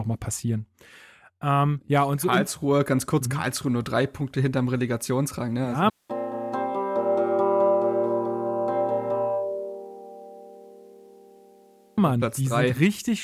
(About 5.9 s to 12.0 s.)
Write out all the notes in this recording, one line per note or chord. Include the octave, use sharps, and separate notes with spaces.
A#2 C4
A#2
G3 C4
G3
A#2
A#2
G3
G3
A#2
A#2
G3
G3
A#2 C4
A#2
G3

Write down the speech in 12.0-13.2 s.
Mann, Platz die drei. sind richtig